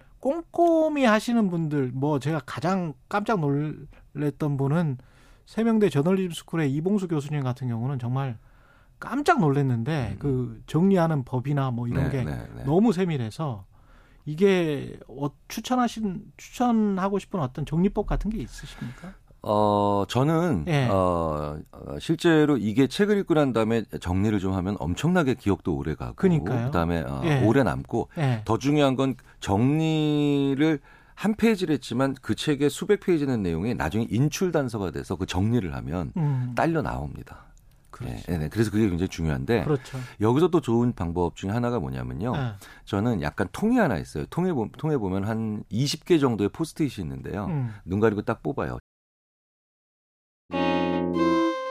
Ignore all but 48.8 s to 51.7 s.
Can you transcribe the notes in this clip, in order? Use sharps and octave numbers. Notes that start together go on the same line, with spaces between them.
F2 C#4 D#4
E4 C5